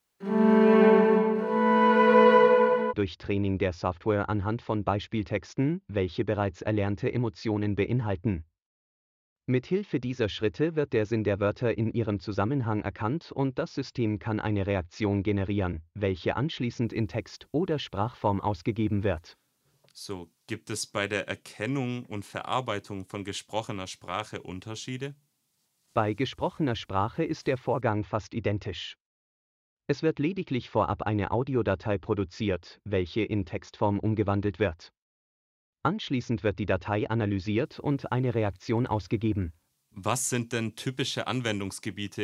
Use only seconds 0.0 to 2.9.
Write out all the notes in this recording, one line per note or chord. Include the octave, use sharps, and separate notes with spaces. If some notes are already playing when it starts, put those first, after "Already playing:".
G3 A3
A3 B4